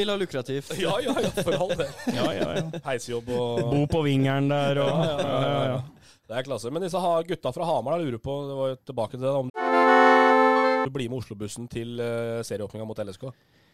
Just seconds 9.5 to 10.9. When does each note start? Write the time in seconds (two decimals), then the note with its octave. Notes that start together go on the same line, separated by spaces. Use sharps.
9.56 C4 F4 F#4 A4 F#5
9.72 F4 F5
9.86 F#4 F#5
10.56 C#6
10.63 C5 C6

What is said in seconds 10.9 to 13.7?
du blir med Oslo-bussen til uh, serieåpninga mot LSK.